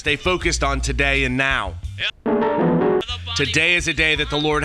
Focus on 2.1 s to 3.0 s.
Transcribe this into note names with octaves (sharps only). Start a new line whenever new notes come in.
A3 A#3 D4 G#4
A4 D5 A#5
E3 F3 G#3 B3
D4 F#4 G#4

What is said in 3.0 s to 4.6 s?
Today is a day that the Lord